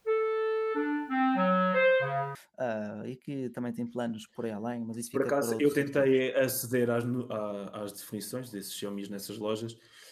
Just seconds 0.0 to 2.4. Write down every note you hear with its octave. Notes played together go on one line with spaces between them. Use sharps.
A4
D4
C4
F#3
C5
C#3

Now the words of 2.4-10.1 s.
uh, e que também tem planos por aí além. Mas isso por acaso, eu tentei aceder às, às definições desses Xiaomi nessas lojas